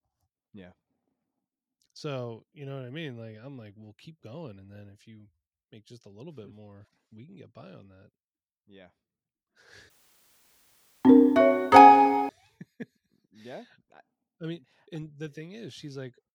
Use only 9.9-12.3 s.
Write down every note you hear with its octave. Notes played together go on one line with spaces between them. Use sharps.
C4 D4 A#4
F#4 C#5 E5
C#4 G#4 C5 F#5 G#5 A#5